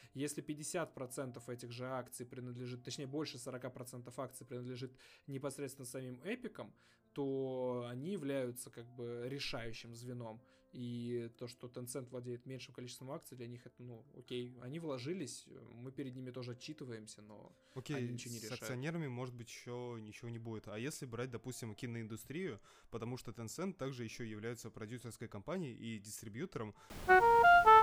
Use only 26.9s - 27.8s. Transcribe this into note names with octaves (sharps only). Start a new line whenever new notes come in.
F#4
A#4
F5
A4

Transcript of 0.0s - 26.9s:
Если 50% этих же акций принадлежит, точнее, больше 40% акций принадлежит непосредственно самим эпикам, то они являются как бы решающим звеном. И то, что Tencent владеет меньшим количеством акций, для них это, ну, окей, они вложились, мы перед ними тоже отчитываемся, но Окей, они ничего не с решают. акционерами, может быть, еще ничего не будет. А если брать, допустим, киноиндустрию, потому что Tencent также еще является продюсерской компанией и дистрибьютором